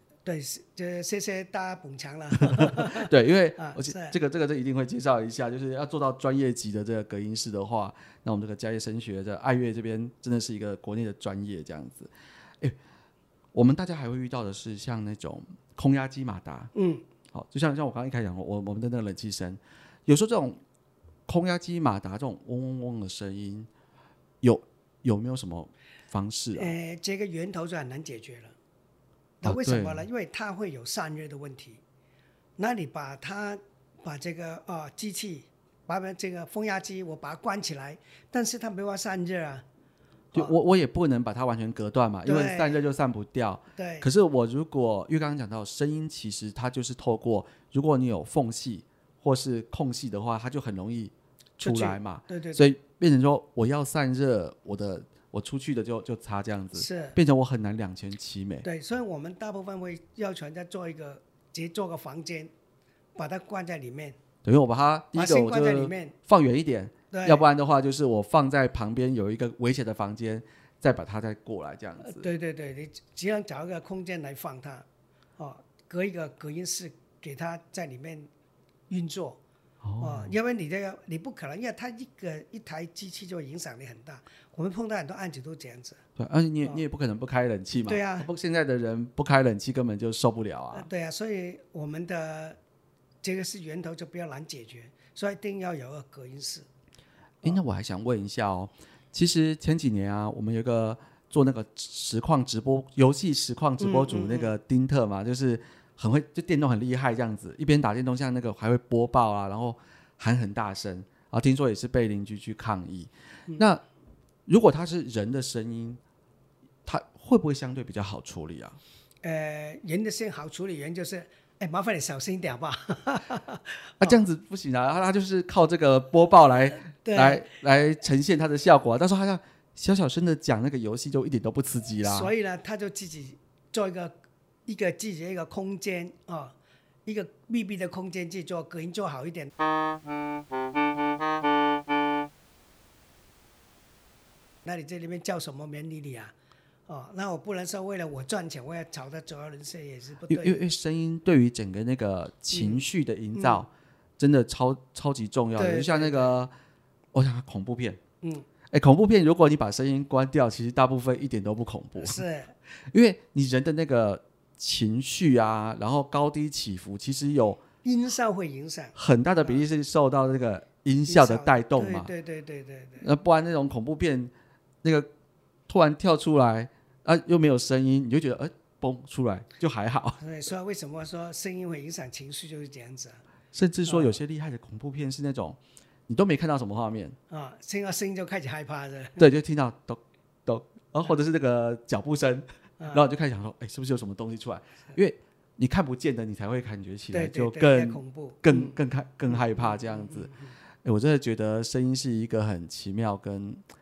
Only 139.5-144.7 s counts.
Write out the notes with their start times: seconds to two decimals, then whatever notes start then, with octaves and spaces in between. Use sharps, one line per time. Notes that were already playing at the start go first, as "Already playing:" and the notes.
139.60 D#3
140.06 D3
140.52 C3
140.75 D3
140.97 D3
141.20 D#3
141.43 D3
141.89 D3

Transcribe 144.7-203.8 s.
那你在里面叫什么没人理你啊？哦，那我不能说为了我赚钱，我要吵得左右人生也是不因为因为因。为声音对于整个那个情绪的营造，真的超超级重要的。就像那个，我想恐怖片，嗯，哎，恐怖片如果你把声音关掉，其实大部分一点都不恐怖，是，因为你人的那个情绪啊，然后高低起伏，其实有音效会影响很大的比例是受到这个音效的带动嘛。对对对对对对。那不然那种恐怖片，那个突然跳出来啊，又没有声音，你就觉得哎，嘣出来就还好。所以说为什么说声音会影响情绪，就是这样子啊。甚至说有些厉害的恐怖片是那种你都没看到什么画面，啊，听到声音就开始害怕的。对，就听到咚咚，然后或者是那个脚步声，啊然后你就开始想说，哎，是不是有什么东西出来？因为你看不见的，你才会感觉起来就更恐怖，更嗯更害更害怕这样子。哎，我真的觉得声音是一个很奇妙跟